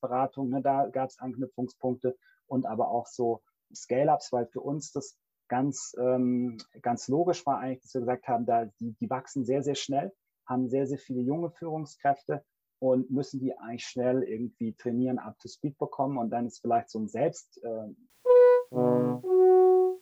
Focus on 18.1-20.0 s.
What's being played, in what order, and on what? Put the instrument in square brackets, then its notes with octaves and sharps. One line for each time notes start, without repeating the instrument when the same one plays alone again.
[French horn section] B4
B2 D3
F#4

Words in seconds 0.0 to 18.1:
Beratungen, ne, da gab es Anknüpfungspunkte und aber auch so Scale-Ups, weil für uns das ganz, ähm, ganz logisch war eigentlich, dass wir gesagt haben, da die, die wachsen sehr, sehr schnell, haben sehr, sehr viele junge Führungskräfte und müssen die eigentlich schnell irgendwie trainieren, up to speed bekommen und dann ist vielleicht so ein selbst äh,